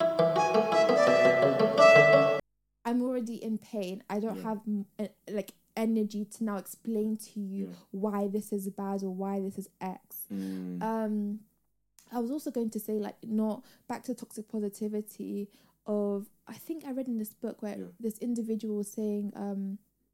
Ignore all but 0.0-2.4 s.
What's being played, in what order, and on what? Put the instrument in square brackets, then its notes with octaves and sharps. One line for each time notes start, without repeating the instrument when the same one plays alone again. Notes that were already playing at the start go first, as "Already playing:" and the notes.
[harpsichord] E4
E3
[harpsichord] F#4 [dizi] G#5
[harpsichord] A3
[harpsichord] E4 [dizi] E5
[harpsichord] B3
[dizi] D5
[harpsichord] B2 [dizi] E5
[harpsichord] B2
C#3
A3
[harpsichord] D4 [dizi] E5
[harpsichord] D3
C#4